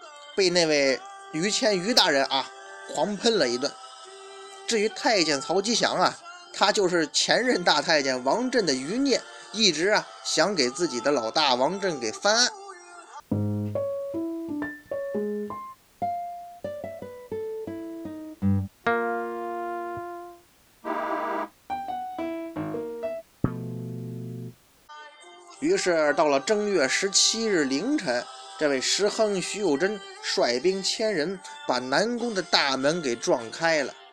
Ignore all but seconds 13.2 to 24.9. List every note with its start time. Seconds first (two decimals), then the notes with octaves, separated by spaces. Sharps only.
13.32 G#2
13.75 C#5
14.14 E4
14.49 D4
14.62 A6
14.91 C#5
15.14 G#3
15.50 C6
16.02 F5
16.64 D5
16.84 E5
17.02 B4
17.32 A4
17.67 E4
18.05 D#4
18.42 G2
18.87 A#3 F4
20.85 G#3 A#3 D#4 E4 G4
21.70 G5
21.88 F#5
22.18 E4
22.56 G#1
22.74 A#3
23.03 E5
23.44 B2 F3 A3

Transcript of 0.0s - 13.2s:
被那位于谦于大人啊狂喷了一顿。至于太监曹吉祥啊，他就是前任大太监王振的余孽，一直啊想给自己的老大王振给翻案。